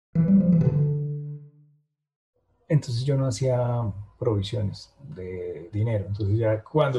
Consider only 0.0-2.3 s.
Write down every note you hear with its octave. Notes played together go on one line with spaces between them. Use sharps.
E3
G3
F3
E3
C3
D3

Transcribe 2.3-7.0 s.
Entonces yo no hacía provisiones de dinero. Entonces ya cuando